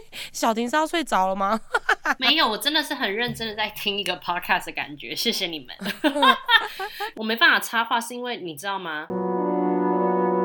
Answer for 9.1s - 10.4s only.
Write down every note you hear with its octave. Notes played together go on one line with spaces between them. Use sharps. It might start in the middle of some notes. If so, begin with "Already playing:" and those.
Already playing: A#2 F#3 B3
D4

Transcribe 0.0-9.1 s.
小婷是要睡着了吗？没有，我真的是很认真的在听一个 podcast 的感觉，谢谢你们。我没办法插话，是因为你知道吗？